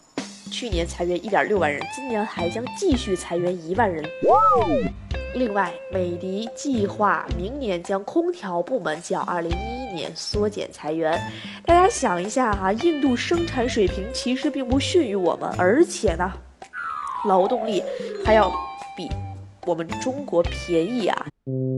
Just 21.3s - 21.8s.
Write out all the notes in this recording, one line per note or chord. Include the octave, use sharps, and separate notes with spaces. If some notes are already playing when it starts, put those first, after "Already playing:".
C3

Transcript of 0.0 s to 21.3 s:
去年裁员一点六万人，今年还将继续裁员一万人。另外，美的计划明年将空调部门较二零一一年缩减裁员。大家想一下哈，印度生产水平其实并不逊于我们，而且呢，劳动力还要比我们中国便宜啊。